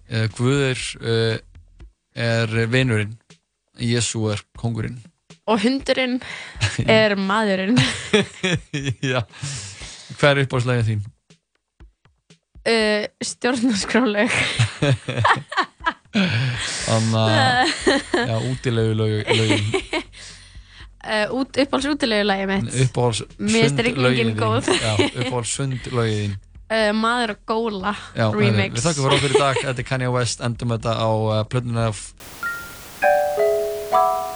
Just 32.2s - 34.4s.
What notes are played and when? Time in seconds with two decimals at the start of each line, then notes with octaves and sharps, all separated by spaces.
32.43 F6 A#6
33.02 D5 F#5 G5 G6 G#6 D#7
33.37 G#4 E5
33.92 E5 F#5 B5 D6 E6 G#6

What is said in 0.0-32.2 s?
uh, Guður uh, er vinurinn. Jésu er kongurinn Og hundurinn er maðurinn. Já. Hvað er uppáðslegin þín? uh, Stjórnarskráleg Þannig að Já, útilegu lögin uh, út, Uppáhalds útilegulagi mitt. Uppáhalds Mér finnst rigningin góð. Já, uppáhalds sundlögin þín. Uh, Maður og góla Já, Remix. Við þakkum fyrir okkur í dag. Þetta er Kanye West. Endum þetta á uh, plötunni